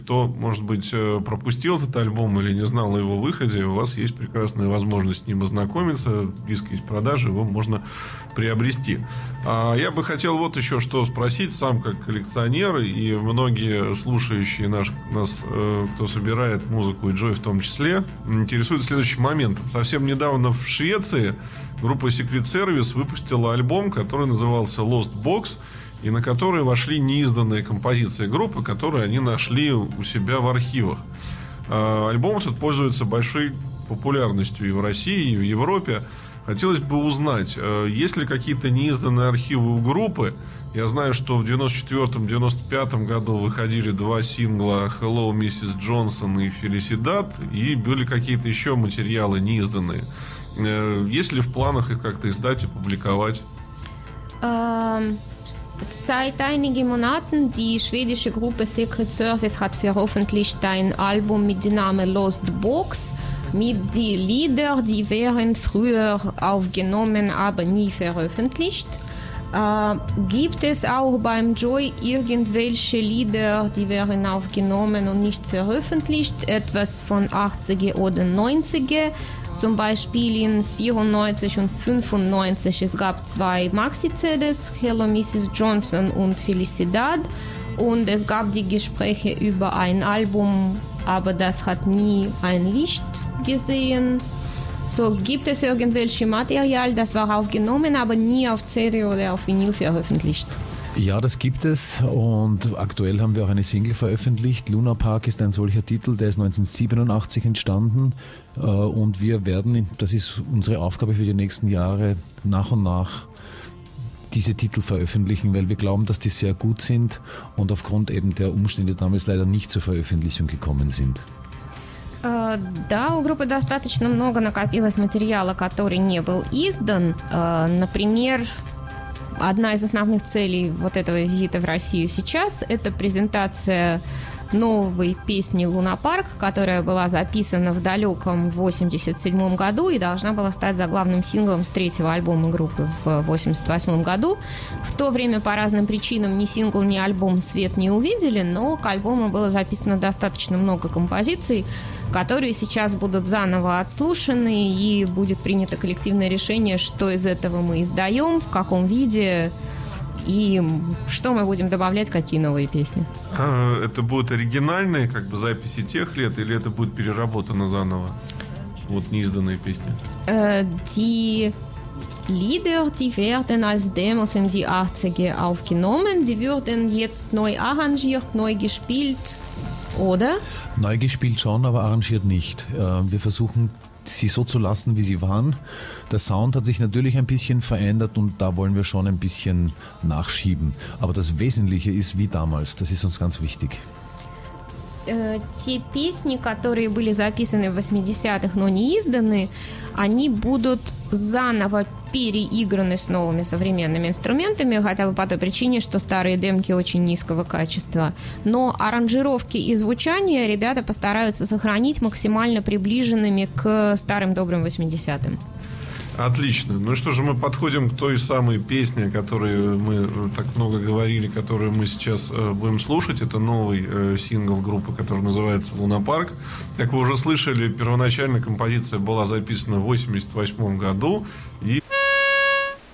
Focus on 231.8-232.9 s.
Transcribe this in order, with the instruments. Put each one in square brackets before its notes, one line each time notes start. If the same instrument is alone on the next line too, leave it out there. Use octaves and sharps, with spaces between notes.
[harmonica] C#5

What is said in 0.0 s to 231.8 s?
кто, может быть, э, пропустил этот альбом или не знал о его выходе, у вас есть прекрасная возможность с ним ознакомиться, диск есть продажи, его можно приобрести. А я бы хотел вот еще что спросить, сам как коллекционер и многие слушающие наш, нас, э, кто собирает музыку и Джой в том числе, интересует следующий момент. Совсем недавно в Швеции группа Secret Service выпустила альбом, который назывался Lost Box, и на который вошли неизданные композиции группы, которые они нашли у себя в архивах. А, альбом этот пользуется большой популярностью и в России, и в Европе. Хотелось бы узнать, э, есть ли какие-то неизданные архивы у группы. Я знаю, что в 94-95 году выходили два сингла «Hello, Mrs. Johnson» и «Felicidad», и были какие-то еще материалы неизданные. Э, есть ли в планах их как-то издать и публиковать? Ähm, seit einigen Monaten die schwedische Gruppe Secret Service hat veröffentlicht ein Album mit dem Namen Lost Box mit den Liedern, die wären früher aufgenommen, aber nie veröffentlicht. Äh, gibt es auch beim Joy irgendwelche Lieder, die werden aufgenommen und nicht veröffentlicht? Etwas von 80er oder 90er? Zum Beispiel in 94 und 95. Es gab zwei Maxi-CDs, Hello Mrs. Johnson und Felicidad. Und es gab die Gespräche über ein Album, aber das hat nie ein Licht gesehen. So, gibt es irgendwelche Material, das war aufgenommen, aber nie auf CD oder auf Vinyl veröffentlicht? Ja, das gibt es und aktuell haben wir auch eine Single veröffentlicht. Luna Park ist ein solcher Titel, der ist 1987 entstanden äh, und wir werden, das ist unsere Aufgabe für die nächsten Jahre, nach und nach diese Titel veröffentlichen, weil wir glauben, dass die sehr gut sind und aufgrund eben der Umstände damals leider nicht zur Veröffentlichung gekommen sind. Э, да, у группы достаточно много накопилось материала, который не был издан. Э, например, одна из основных целей вот этого визита в Россию сейчас– это презентация новой песни «Лунапарк», которая была записана в далеком 87 году и должна была стать заглавным синглом с третьего альбома группы в 88 году. В то время по разным причинам ни сингл, ни альбом свет не увидели, но к альбому было записано достаточно много композиций, которые сейчас будут заново отслушаны и будет принято коллективное решение, что из этого мы издаем, в каком виде, и что мы будем добавлять, какие новые песни? А, это будут оригинальные как бы записи тех лет, или это будет переработано заново? Вот неизданные песни. Äh, die Lieder, die werden als Demos in die 80er aufgenommen. Die würden jetzt neu arrangiert, neu gespielt, oder? Neu gespielt schon, aber arrangiert nicht. Äh, wir versuchen sie so zu lassen, wie sie waren. Der Sound hat sich natürlich ein bisschen verändert und da wollen wir schon ein bisschen nachschieben. Aber das Wesentliche ist wie damals. Das ist uns ganz wichtig. Э, те песни, которые были записаны в 80-х, но не изданы, они будут заново переиграны с новыми современными инструментами, хотя бы по той причине, что старые демки очень низкого качества. Но аранжировки и звучание ребята постараются сохранить максимально приближенными к старым добрым 80-м. Отлично. Ну что же, мы подходим к той самой песне, о которой мы так много говорили, которую мы сейчас э, будем слушать. Это новый э, сингл группы, который называется «Луна Парк». Как вы уже слышали, первоначально композиция была записана в 1988 году и